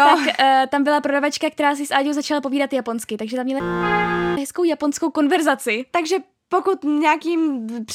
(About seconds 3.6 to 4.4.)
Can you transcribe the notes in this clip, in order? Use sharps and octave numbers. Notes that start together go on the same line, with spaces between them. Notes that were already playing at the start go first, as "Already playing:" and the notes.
Already playing: A#2 F3
G#4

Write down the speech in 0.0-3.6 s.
tak uh, tam byla prodavačka, která si s Áďou začala povídat japonsky, takže tam měla